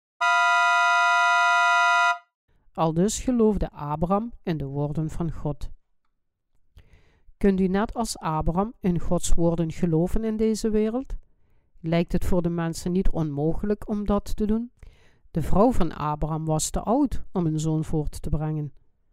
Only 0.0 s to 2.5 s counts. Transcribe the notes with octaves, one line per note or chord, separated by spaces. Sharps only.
F5 B5 D#6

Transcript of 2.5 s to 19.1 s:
Aldus geloofde Abraham in de woorden van God. Kunt u net als Abraham in Gods woorden geloven in deze wereld? Lijkt het voor de mensen niet onmogelijk om dat te doen? De vrouw van Abraham was te oud om een zoon voort te brengen.